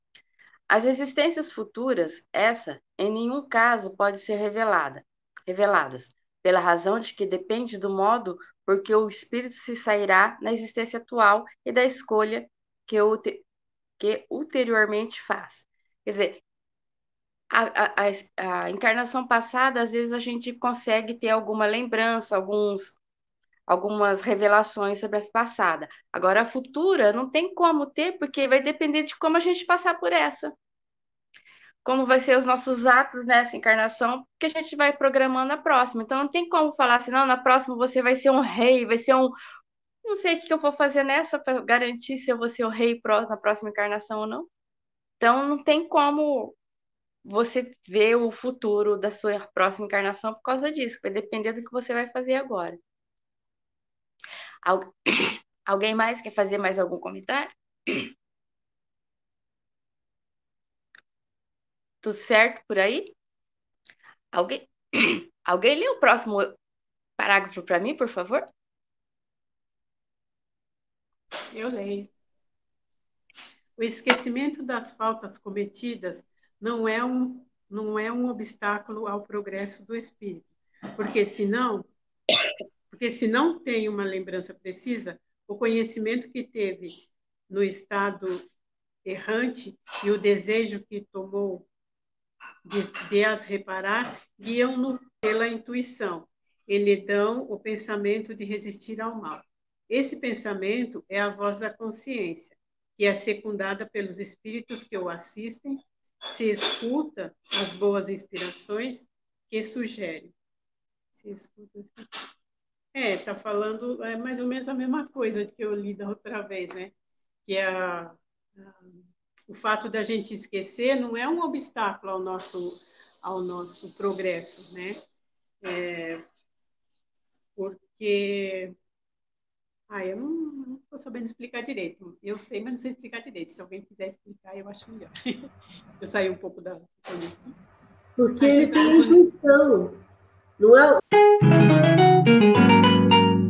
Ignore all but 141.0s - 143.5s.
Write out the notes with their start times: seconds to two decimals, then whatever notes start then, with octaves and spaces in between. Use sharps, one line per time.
141.13 G#4 G#5
141.41 C#3 E3 G#3
141.51 E4 E5
141.60 G#3 G#4
141.69 D#4 D#5
141.83 E4 E5
141.98 F#4 F#5
142.26 A#3 A#4
142.40 G#3 G#4
142.55 G#2 F#3 A#3 B3 C#4 B4
142.69 A#4 A#5
142.83 B4 B5
143.11 A#4 A#5